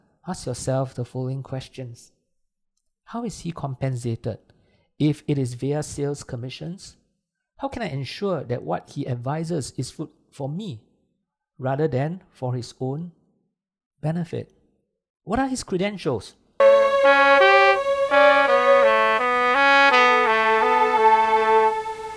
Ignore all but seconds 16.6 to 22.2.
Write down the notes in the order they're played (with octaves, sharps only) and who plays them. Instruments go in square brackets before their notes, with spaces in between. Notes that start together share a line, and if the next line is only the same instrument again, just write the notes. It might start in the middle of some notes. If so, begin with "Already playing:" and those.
Already playing: [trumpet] A3 [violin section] C#5
[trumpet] C#4
G4
[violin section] C#5
[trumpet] C#4 [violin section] D5
[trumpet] B3 [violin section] C#5
[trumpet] A3
B3
C#4
[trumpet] B3 [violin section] A4
[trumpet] A3
B3
A3
A3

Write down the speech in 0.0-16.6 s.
ask yourself the following questions How is he compensated? If it is via sales commissions, how can I ensure that what he advises is food for me rather than for his own benefit? What are his credentials?